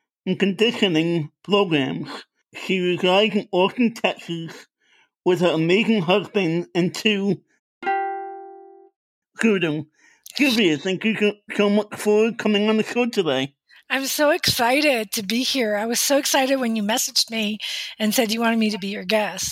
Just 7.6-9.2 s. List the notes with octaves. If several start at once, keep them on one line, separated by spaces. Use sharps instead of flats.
F4 G4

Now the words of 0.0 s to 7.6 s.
and conditioning programs. She resides in Austin, Texas, with her amazing husband and two